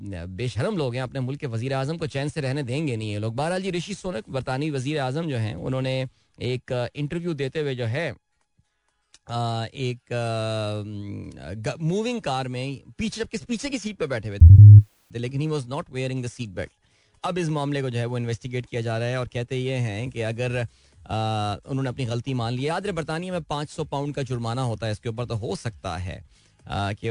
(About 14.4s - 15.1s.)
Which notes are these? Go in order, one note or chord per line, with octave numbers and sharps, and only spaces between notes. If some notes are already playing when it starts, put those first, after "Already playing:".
E2
G2
G#2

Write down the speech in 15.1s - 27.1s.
थे, लेकिन he was not wearing the seat belt अब इस मामले को जो है वो इन्वेस्टिगेट किया जा रहा है और कहते ये हैं कि अगर उन्होंने अपनी गलती मान ली याद रहे, बरतानिया में पाँच सौ पाउंड का जुर्माना होता है, इसके ऊपर तो हो सकता है कि